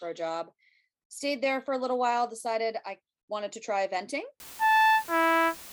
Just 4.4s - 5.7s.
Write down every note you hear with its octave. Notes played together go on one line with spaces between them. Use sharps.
A5
E4